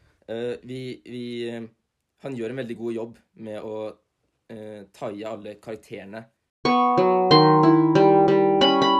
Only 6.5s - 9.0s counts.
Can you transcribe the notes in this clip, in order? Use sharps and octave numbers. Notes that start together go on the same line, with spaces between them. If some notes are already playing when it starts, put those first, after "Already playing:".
B3 C#6
F#3
D#3 C6
E4
G3
G3
C#4 B5
B5